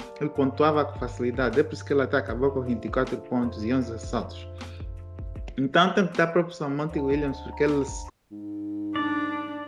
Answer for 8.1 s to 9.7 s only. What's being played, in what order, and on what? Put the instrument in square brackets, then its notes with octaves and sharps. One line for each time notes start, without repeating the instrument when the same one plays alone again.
[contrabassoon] G#2
[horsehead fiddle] D4 [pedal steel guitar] D5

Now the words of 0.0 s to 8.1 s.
ele pontuava com facilidade. É por isso que ele até acabou com 24 pontos e 11 assaltos. Então tem que dar propósito ao Monty Williams, porque ele